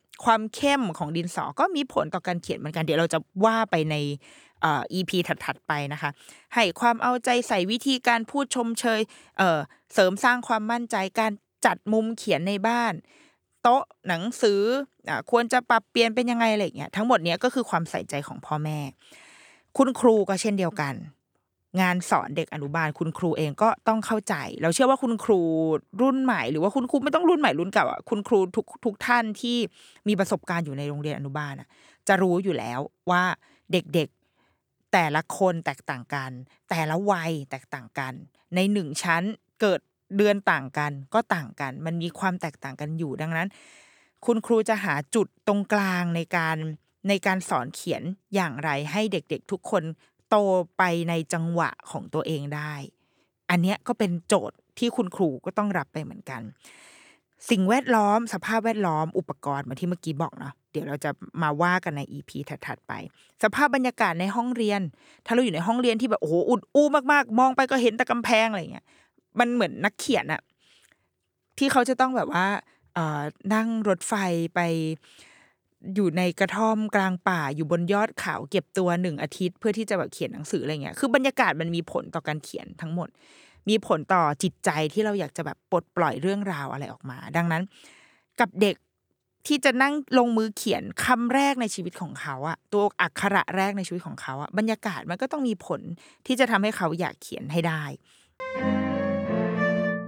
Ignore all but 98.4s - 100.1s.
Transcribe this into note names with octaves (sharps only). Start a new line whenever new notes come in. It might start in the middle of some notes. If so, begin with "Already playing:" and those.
Already playing: C5
F#2 D#3 G#3 C4
C#5
A#2 F3 A3
D5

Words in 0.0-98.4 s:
ความเข้มของดินสอก็มีผลต่อการเขียนเหมือนกันเดี๋ยวเราจะว่าไปใน เอ่อ EP ถัดๆไปนะคะ ให้ความเอาใจใส่วิธีการพูดชมเชยเอ่อเสริมสร้างความมั่นใจการจัดมุมเขียนในบ้านโต๊ะหนังสืออ่าควรจะปรับเปลี่ยนเป็นยังไงอะไรเงี้ยทั้งหมดเนี้ยก็คือความใส่ใจของพ่อแม่คุณครูก็เช่นเดียวกันงานสอนเด็กอนุบาล คุณครูเองก็ต้องเข้าใจ เราเชื่อว่าคุณครูรุ่นใหม่ หรือว่าคุณครูไม่ต้องรุ่นใหม่รุ่นเก่าอะคุณครูทุกทุกท่านที่มีประสบการณ์อยู่ในโรงเรียนอนุบาลอะจะรู้อยู่แล้วว่าเด็กๆแต่ละคนแตกต่างกันแต่ละวัยแตกต่างกันในหนึ่งชั้นเกิดเดือนต่างกันก็ต่างกัน มันมีความแตกต่างกันอยู่ดังนั้นคุณครูจะหาจุดตรงกลางในการในการสอนเขียนอย่างไรให้เด็กๆทุกคนโตไปในจังหวะของตัวเองได้อันเนี้ยก็เป็นโจทย์ที่คุณครูก็ต้องรับไปเหมือนกันสิ่งแวดล้อมสภาพแวดล้อมอุปกรณ์เหมือนที่เมื่อกี้บอกเนาะเดี๋ยวเราจะ มาว่ากันใน EP ถัดๆไป สภาพบรรยากาศในห้องเรียนถ้าเราอยู่ในห้องเรียนที่แบบโอ้โหอุดอู้มากๆ มองไปก็เห็นแต่กำแพงอะไรเงี้ยมันเหมือนนักเขียนอะที่เขาจะต้องแบบว่าเอ่อนั่งรถไฟไปอยู่ในกระท่อมกลางป่าอยู่บนยอดเขาเก็บตัวหนึ่งอาทิตย์ เพื่อที่จะแบบเขียนหนังสืออะไรเงี้ยคือบรรยากาศมันมีผลต่อการเขียนทั้งหมดมีผลต่อจิตใจที่เราอยากจะแบบปลดปล่อยเรื่องราวอะไรออกมา ดังนั้นกับเด็กที่จะนั่งลงมือเขียนคำแรกในชีวิตของเขาอะตัวอักขระแรกในชีวิตของเขาอะบรรยากาศมันก็ต้องมีผลที่จะทำให้เขาอยากเขียนให้ได้